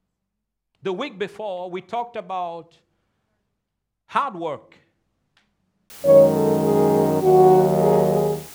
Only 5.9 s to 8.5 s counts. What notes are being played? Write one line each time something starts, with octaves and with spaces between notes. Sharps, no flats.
F#2 D#3 G#3 C#5
A4
G#4
D#2 D#3 F#3 F#4
G#4
G#4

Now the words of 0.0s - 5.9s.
The week before, we talked about hard work.